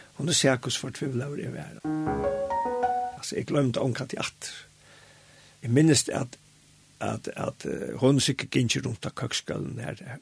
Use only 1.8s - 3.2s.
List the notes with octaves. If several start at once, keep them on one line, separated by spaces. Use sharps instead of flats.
D#3
C#2
C#5
A#5
B3
F#5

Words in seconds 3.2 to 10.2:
Altså, jeg glemte omkatt i atter. Jeg minnes det at at, at uh, hon sikkert gikk rundt av køkskallen her.